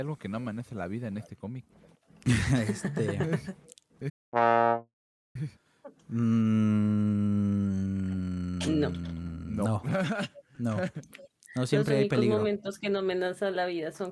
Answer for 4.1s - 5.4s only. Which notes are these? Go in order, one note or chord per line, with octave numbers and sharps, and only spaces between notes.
A#2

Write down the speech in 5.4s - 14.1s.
mm, No. No. No. No, siempre Los hay peligro. momentos que no amenazan la vida son